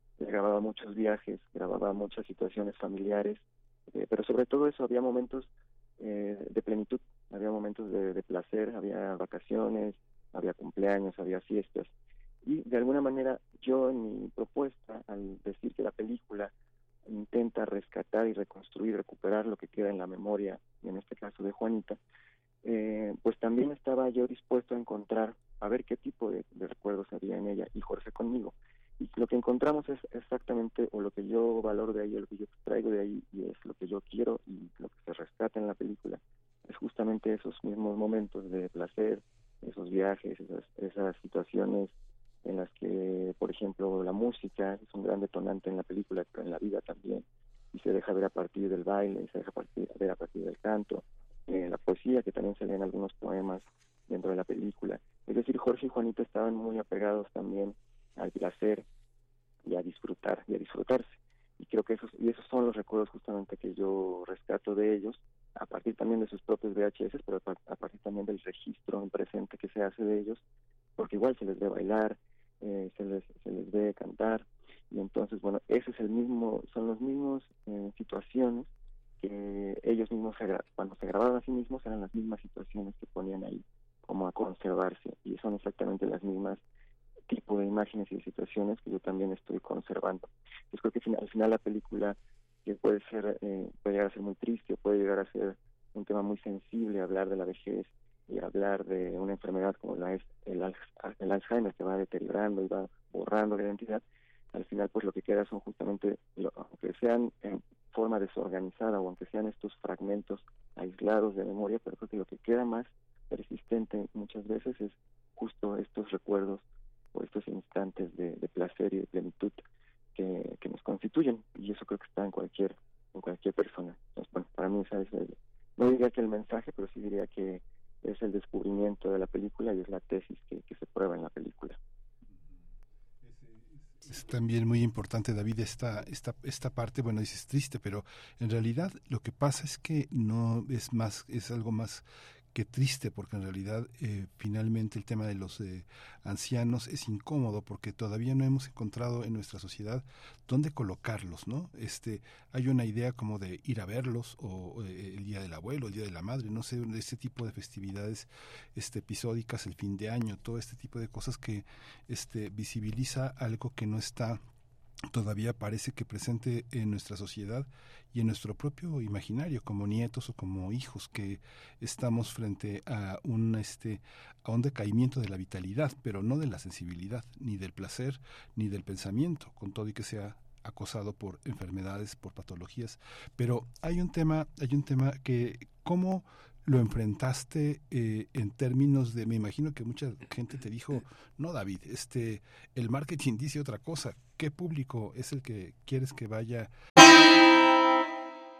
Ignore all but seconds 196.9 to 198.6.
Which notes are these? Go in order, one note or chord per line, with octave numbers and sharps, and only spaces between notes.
C4 D#4 E4